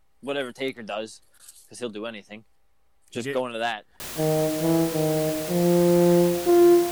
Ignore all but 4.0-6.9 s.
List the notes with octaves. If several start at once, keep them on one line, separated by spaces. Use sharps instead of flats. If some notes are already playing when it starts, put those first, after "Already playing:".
D#3
E3
D#3
F3
F4